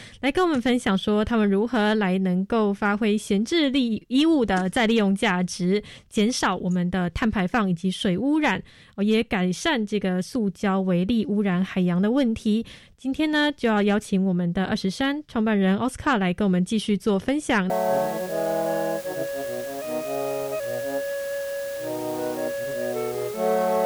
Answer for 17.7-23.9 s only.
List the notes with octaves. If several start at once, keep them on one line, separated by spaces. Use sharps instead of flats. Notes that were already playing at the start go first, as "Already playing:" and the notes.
Already playing: F#3 A3
C#3 C#5
D#3
E3
F#3
E3 G#3
C#5
D#3 F#3 C#5
C#3 E3
C#3
B2
C#3
C#5
B2 D#3 D#5
C#3
D#5
B2 C#5
C#3
B2 D#3
B4
C#5
B2
C#3
B2
A4
G#4
F#3 A3 A4